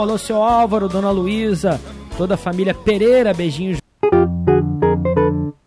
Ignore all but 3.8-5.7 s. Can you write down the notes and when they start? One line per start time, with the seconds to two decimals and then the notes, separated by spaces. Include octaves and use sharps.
4.03 G#4
4.12 F2 F4 G4
4.47 D3 F#4 G#4
4.82 F2 G#4 A#4
5.05 C5
5.16 D3 A4 B4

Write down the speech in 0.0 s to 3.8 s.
alô seu Álvaro, Dona Luísa, toda a família Pereira, beijinhos